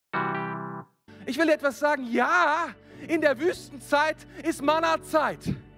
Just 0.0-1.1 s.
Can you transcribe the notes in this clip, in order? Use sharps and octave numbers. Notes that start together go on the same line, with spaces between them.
C3 E3 G3 F#4
G4